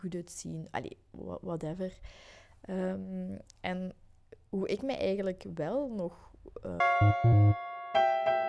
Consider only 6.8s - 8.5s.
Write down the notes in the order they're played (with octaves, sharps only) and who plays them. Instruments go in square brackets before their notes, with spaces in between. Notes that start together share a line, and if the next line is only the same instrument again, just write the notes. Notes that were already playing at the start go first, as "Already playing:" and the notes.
Already playing: [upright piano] C#5 F5
[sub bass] G#2
A#2
G#2
[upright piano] E5 G5
E5 G5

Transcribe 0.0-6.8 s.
goed uitzien, allee, whatever. Um, en hoe ik mij eigenlijk wel nog,